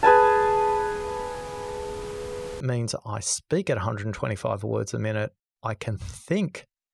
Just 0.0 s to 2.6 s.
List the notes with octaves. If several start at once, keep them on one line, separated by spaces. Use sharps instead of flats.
G#4 B4 G#5 A5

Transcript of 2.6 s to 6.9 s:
means I speak at 125 words a minute. I can think